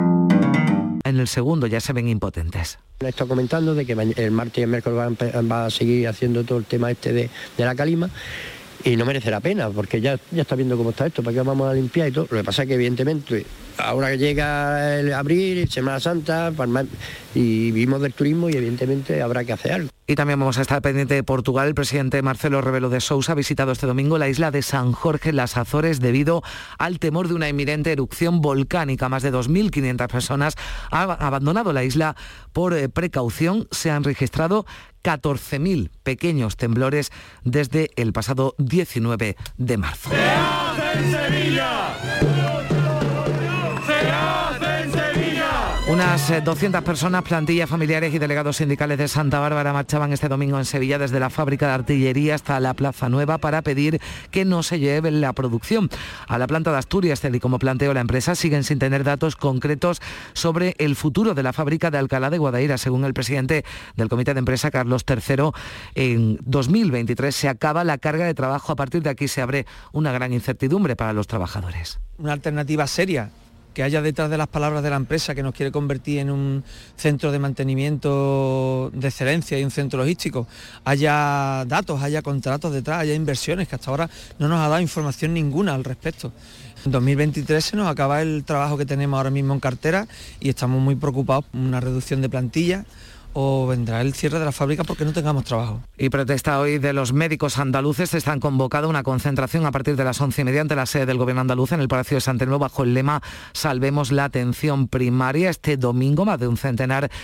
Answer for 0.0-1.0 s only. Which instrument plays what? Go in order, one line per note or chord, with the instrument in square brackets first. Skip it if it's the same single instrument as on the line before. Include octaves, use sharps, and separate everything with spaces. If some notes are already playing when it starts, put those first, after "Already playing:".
Already playing: [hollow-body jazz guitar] F2 [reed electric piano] G3 C4
[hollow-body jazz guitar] G2 [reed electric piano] F3 A#3 D#4
[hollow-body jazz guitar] C#3
D#3
G2